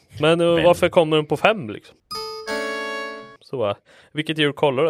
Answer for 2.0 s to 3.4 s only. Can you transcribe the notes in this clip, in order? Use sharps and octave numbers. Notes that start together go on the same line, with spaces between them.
A4 D#6
A3 C#4 D4 C#5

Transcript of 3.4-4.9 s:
Så bara Vilket hjul kollar du?